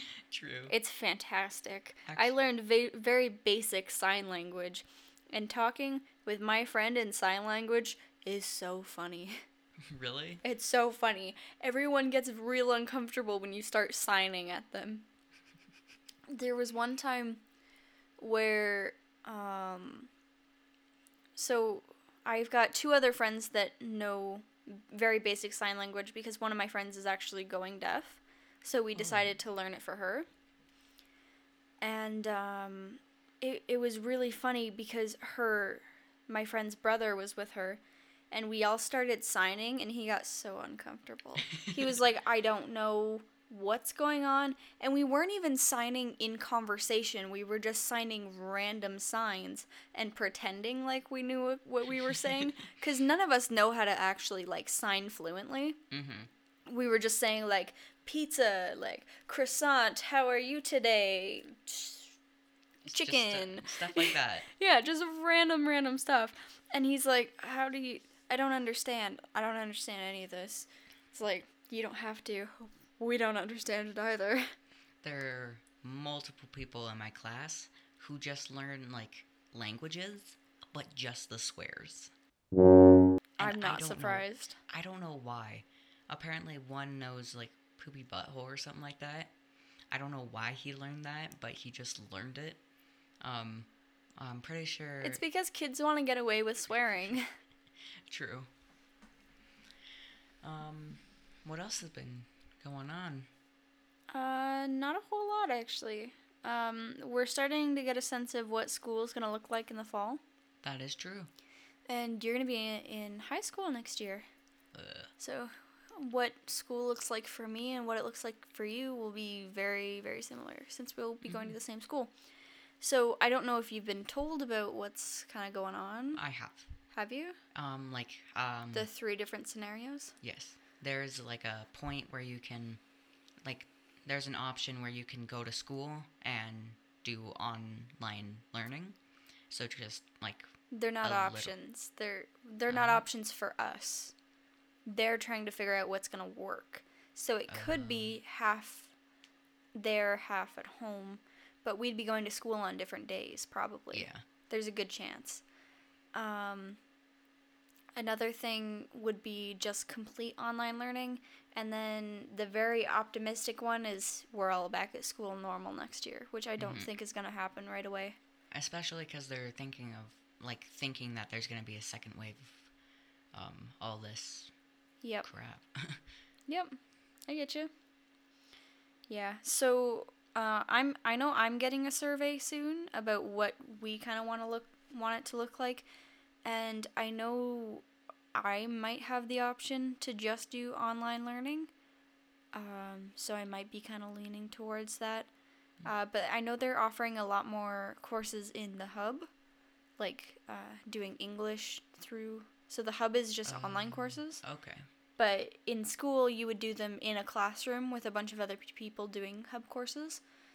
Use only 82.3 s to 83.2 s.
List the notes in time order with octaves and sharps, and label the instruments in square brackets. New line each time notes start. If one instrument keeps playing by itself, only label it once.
[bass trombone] F#2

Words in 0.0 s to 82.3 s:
True. It's fantastic. I learned va- very basic sign language, and talking with my friend in sign language is so funny. really? It's so funny. Everyone gets real uncomfortable when you start signing at them. There was one time where um so I've got two other friends that know very basic sign language because one of my friends is actually going deaf. So we decided to learn it for her. And um it it was really funny because her my friend's brother was with her and we all started signing and he got so uncomfortable. he was like, I don't know what's going on. And we weren't even signing in conversation. We were just signing random signs and pretending like we knew what- we were saying. Because none of us know how to actually like sign fluently. Mm-hmm. We were just saying like pizza, like croissant, how are you today? Chicken. stuff like that. Yeah, just random, random stuff. And he's like, How do you. I don't understand. I don't understand any of this. It's like, You don't have to. We don't understand it either. There are multiple people in my class who just learn like languages, but just the swears.